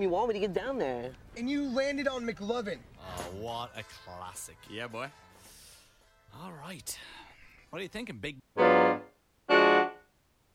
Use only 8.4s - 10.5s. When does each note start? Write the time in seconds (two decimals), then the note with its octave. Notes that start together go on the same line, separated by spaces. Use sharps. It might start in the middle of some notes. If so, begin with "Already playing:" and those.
8.57 G#2 F#3 B3 D4 F4
9.48 F3 G#3 D4 F#4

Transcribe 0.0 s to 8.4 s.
you want when you get down there. And you landed on McLovin. Oh, what a classic. Yeah, boy. All right. What are you thinking, big